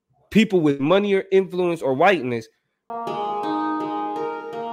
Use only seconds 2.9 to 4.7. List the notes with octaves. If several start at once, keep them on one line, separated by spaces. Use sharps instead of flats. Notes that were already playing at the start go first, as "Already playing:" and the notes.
Already playing: A#3
G#3
D#4
G#3
A#4
A#3